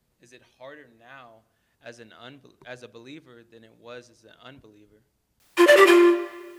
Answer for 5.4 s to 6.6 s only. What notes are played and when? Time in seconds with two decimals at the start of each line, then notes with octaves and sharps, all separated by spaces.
5.58 F4
5.67 D5
5.77 G4
5.87 F4